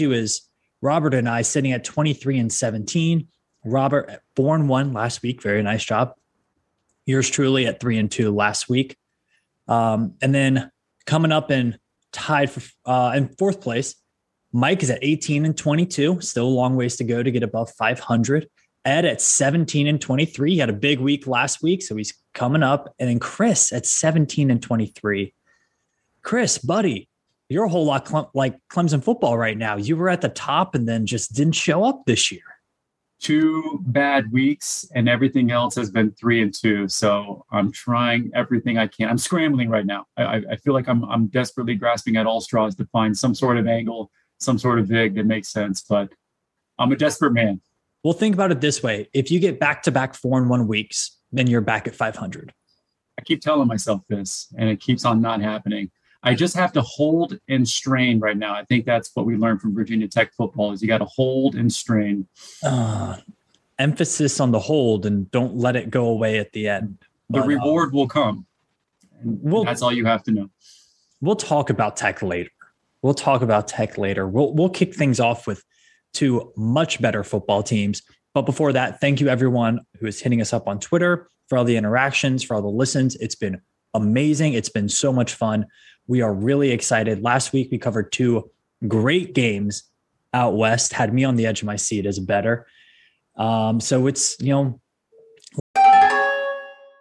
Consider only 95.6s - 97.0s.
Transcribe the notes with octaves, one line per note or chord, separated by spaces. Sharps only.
G5
A4
A5
G#4
C#5